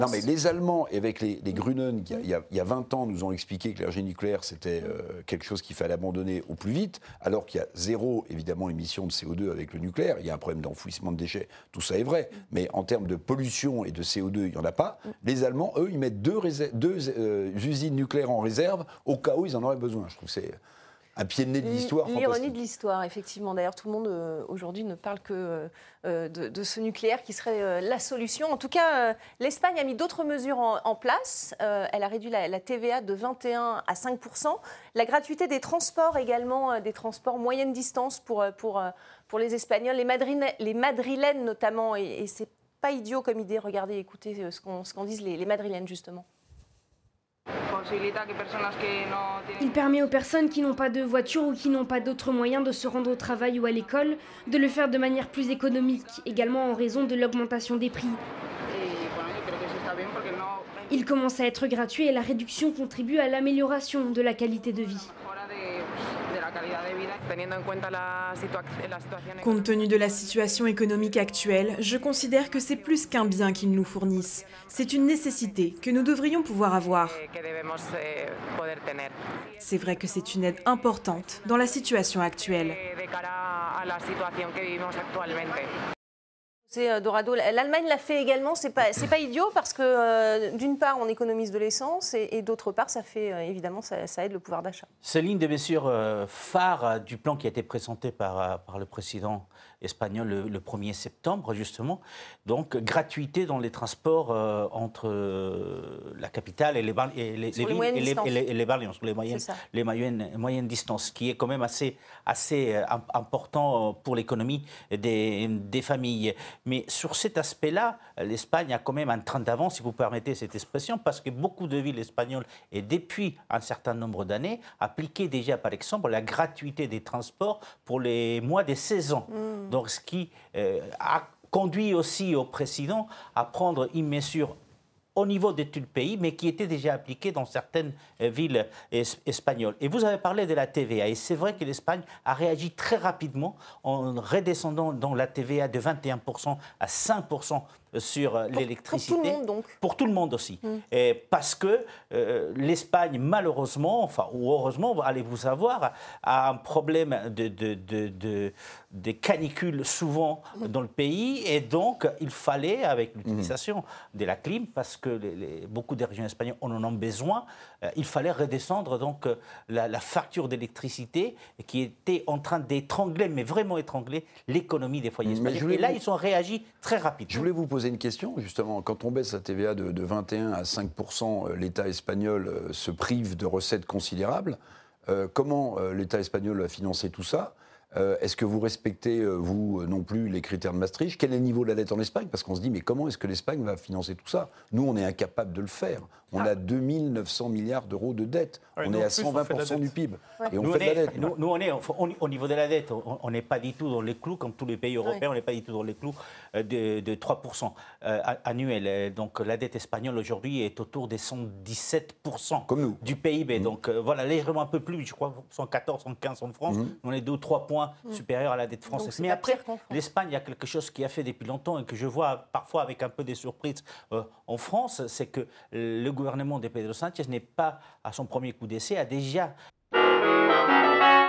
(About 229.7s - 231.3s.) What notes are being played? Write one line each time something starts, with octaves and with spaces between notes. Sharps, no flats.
G#2 B2 F3 D4 E4 A#4
E3 F#3 G#3
D#2 D#3 F3 G4 A#4 E5
F#3 G3 B3 C#4
F2 B2 D4 E5
C#4 F#4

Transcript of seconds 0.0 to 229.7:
Non mais les Allemands, avec les, les Grünen, il y, a, il y, a, 20 ans, nous ont expliqué que l'énergie nucléaire, c'était euh, quelque chose qu'il fallait abandonner au plus vite, alors qu'il y a zéro, évidemment, émission de CO2 avec le nucléaire. Il y a un problème d'enfouissement de déchets, tout ça est vrai. Mais en termes de pollution et de CO2, il n'y en a pas. Les Allemands, eux, ils mettent deux, deux euh, usines nucléaires en réserve au cas où ils en auraient besoin. Je trouve que c'est un pied de nez de l'histoire. L'ironie de l'histoire, effectivement. D'ailleurs, tout le monde euh, aujourd'hui ne parle que euh, de, ce nucléaire qui serait euh, la solution. En tout cas, l'Espagne a mis d'autres mesures en, place. elle a réduit la, TVA de 21 à 5 la gratuité des transports également, des transports moyenne distance pour, pour, pour les Espagnols, les, les Madrilènes notamment. Et, et c'est pas idiot comme idée. Regardez, écoutez ce qu'en disent les, les Madrilènes justement. Il permet aux personnes qui n'ont pas de voiture ou qui n'ont pas d'autres moyens de se rendre au travail ou à l'école de le faire de manière plus économique, également en raison de l'augmentation des prix. Il commence à être gratuit et la réduction contribue à l'amélioration de la qualité de vie. Compte tenu de la situation économique actuelle, je considère que c'est plus qu'un bien qu'ils nous fournissent. C'est une nécessité que nous devrions pouvoir avoir. Eh, c'est vrai que c'est une aide importante dans la situation actuelle. C'est euh, Dorado. L'Allemagne l'a fait également. C'est pas pas idiot parce que euh, d'une part on économise de l'essence et, d'autre part ça fait euh, évidemment ça, aide le pouvoir d'achat. C'est l'une des mesures phares du plan qui a été présenté par le président espagnol le, 1er septembre, justement. Donc, gratuité dans les transports euh, entre euh, la capitale et les, et les, villes et les, et les, les, moyennes, les moyennes, moyennes, distances, qui est quand même assez, assez euh, important pour l'économie des, des familles. Mais sur cet aspect-là, l'Espagne a quand même un train d'avance, si vous permettez cette expression, parce que beaucoup de villes espagnoles, et depuis un certain nombre d'années, appliquaient déjà, par exemple, la gratuité des transports pour les mois des saisons. Mm. Donc, ce qui a conduit aussi au président à prendre une mesure au niveau de tout le pays, mais qui était déjà appliquée dans certaines euh, villes espagnoles. Et vous avez parlé de la TVA, et c'est vrai que l'Espagne a réagi très rapidement en redescendant dans la TVA de 21% à 5% sur euh, l'électricité. Pour tout le monde, donc Pour tout le monde aussi. Mm. Et parce que euh, l'Espagne, malheureusement, enfin, ou heureusement, allez-vous savoir, a un problème de, de, de, de, canicules souvent mm. dans le pays. Et donc, il fallait, avec l'utilisation de la clim, parce que les, beaucoup des régions espagnoles en ont besoin, euh, il fallait redescendre donc la, facture d'électricité qui était en train d'étrangler, mais vraiment étrangler, l'économie des foyers espagnols. Et là, ils ont réagi très rapidement. Je voulais vous poser une question, justement. Quand on baisse la TVA de, 21 à 5% euh, l'État espagnol euh, se prive de recettes considérables. Euh, comment l'État espagnol va financer tout ça? Est-ce que vous respectez, vous non plus, les critères de Maastricht? Quel est le niveau de la dette en Espagne? Parce qu'on se dit, mais comment est-ce que l'Espagne va financer tout ça? Nous, on est incapable de le faire. On ah. a 2900 milliards d'euros de dette. on est à 120% du PIB. Et on fait de la dette. Nous, on est au niveau de la dette, on n'est pas du tout dans les clous, comme tous les pays européens, on n'est pas du tout dans les clous de, 3% annuels. Donc la dette espagnole aujourd'hui est autour des 117% comme nous. du PIB. Mmh. Donc voilà, légèrement un peu plus, je crois 114, 115 en France. Mmh. On est 2 ou 3 points moins mm. supérieure à la dette française. Mais après, l'Espagne a quelque chose qui a fait depuis longtemps et que je vois parfois avec un peu des surprises euh, en France, c'est que le gouvernement de Pedro Sánchez n'est pas à son premier coup d'essai, a déjà